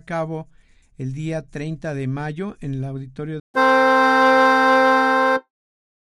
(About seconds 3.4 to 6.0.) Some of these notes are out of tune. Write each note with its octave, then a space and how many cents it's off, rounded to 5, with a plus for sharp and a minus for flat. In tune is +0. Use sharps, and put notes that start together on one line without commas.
C4 +5 A4 +45 C5 +0